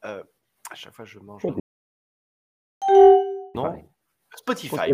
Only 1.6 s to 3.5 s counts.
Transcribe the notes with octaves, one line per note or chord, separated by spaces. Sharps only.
G5
G4
F#5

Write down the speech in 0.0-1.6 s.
À chaque fois, je mange Spotify.